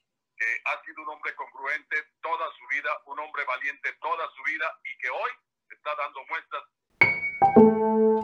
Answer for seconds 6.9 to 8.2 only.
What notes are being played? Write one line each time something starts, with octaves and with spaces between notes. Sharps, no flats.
C#7
G5
A3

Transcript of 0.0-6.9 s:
que ha sido un hombre congruente toda su vida, un hombre valiente toda su vida y que hoy está dando muestras